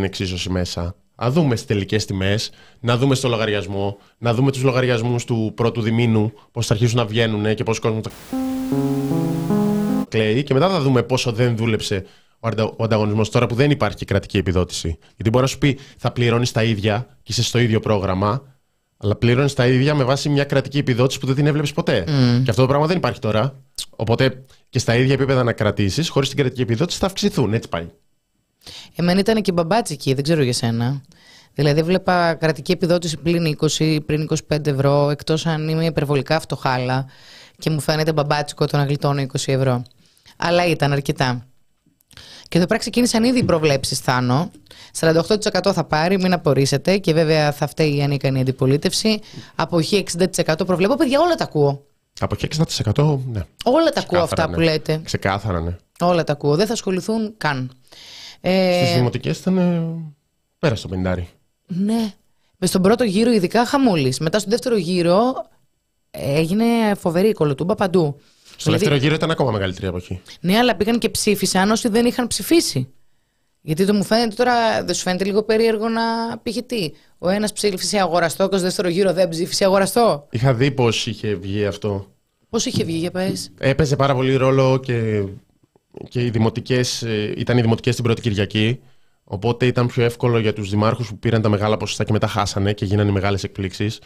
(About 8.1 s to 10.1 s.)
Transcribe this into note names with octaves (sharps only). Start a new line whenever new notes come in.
C4
C#3
E3
G#3
C4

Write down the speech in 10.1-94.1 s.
κλαίει, και μετά θα δούμε πόσο δεν δούλεψε ο ανταγωνισμός τώρα που δεν υπάρχει κρατική επιδότηση. Γιατί μπορεί να σου πει θα πληρώνεις τα ίδια και είσαι στο ίδιο πρόγραμμα, αλλά πληρώνεις τα ίδια με βάση μια κρατική επιδότηση που δεν την έβλεπες ποτέ. Και αυτό το πράγμα δεν υπάρχει τώρα. Οπότε και στα ίδια επίπεδα να κρατήσεις, χωρίς την κρατική επιδότηση θα αυξηθούν. Έτσι πάει. Εμένα ήταν και μπαμπάτσικη, δεν ξέρω για σένα. Δηλαδή, βλέπα κρατική επιδότηση πλην 20, πριν 25 ευρώ, εκτός αν είμαι υπερβολικά φτωχάλα και μου φαίνεται μπαμπάτσικο το να γλιτώνω 20 ευρώ. Αλλά ήταν αρκετά. Και εδώ πέρα ξεκίνησαν ήδη οι προβλέψεις, Θάνο. 48% θα πάρει, μην απορρίσετε. Και βέβαια θα φταίει η ανίκανη αντιπολίτευση. Αποχή 60% προβλέπω. Παιδιά, όλα τα ακούω. Αποχή 60% ναι. Όλα τα ακούω αυτά ναι. που λέτε. Ξεκάθαρα, ναι. Όλα τα ακούω. Δεν θα ασχοληθούν καν. Ε... Στις δημοτικές ήταν. Πέρα στο 50. Ναι. Με στον πρώτο γύρο ειδικά χαμούλης. Μετά στον δεύτερο γύρο έγινε φοβερή κολοτούμπα παντού. Στο δηλαδή... δεύτερο γύρο ήταν ακόμα μεγαλύτερη εποχή. Ναι, αλλά πήγαν και ψήφισαν όσοι δεν είχαν ψηφίσει. Γιατί το μου φαίνεται τώρα, δεν σου φαίνεται λίγο περίεργο να πήγε τι; Ο ένας ψήφισε αγοραστό και στο δεύτερο γύρο δεν ψήφισε αγοραστό; Είχα δει πώς είχε βγει αυτό. Πώς είχε βγει, για πες. Έπαιζε πάρα πολύ ρόλο και, και οι δημοτικές, ε, ήταν οι δημοτικές την πρώτη Κυριακή. Οπότε ήταν πιο εύκολο για τους δημάρχους που πήραν τα μεγάλα ποσοστά και μετά χάσανε και γίνανε μεγάλες εκπλήξεις.